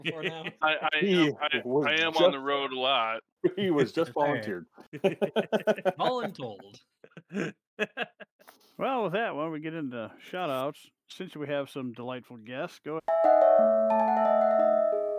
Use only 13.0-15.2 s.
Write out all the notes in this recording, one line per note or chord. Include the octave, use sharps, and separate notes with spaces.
E5 G#5
D#4 D#5 F#5
C#5 E5
A3
A3 A5
G#5
F#5
E5
A3 D#5
F#5
E5
D#4 D#5
G#4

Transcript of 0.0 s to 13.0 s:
before now? I, I He am, I, I am just- on the road a lot. he was just All volunteered. Voluntold. Well, with that, why don't we get into shout outs? Since we have some delightful guests, go